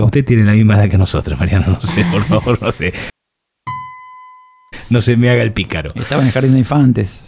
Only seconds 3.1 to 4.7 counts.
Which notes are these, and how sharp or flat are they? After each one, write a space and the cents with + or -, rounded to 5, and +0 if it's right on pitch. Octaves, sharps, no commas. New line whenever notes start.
B5 +40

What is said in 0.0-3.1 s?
Usted tiene la misma edad que nosotros, Mariano, no sé, por favor, no sé,